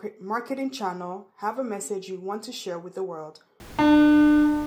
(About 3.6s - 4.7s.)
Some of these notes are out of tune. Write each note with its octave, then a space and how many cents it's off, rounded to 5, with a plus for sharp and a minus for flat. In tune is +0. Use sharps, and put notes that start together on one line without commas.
D4 +30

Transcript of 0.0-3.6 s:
marketing channel, have a message you want to share with the world,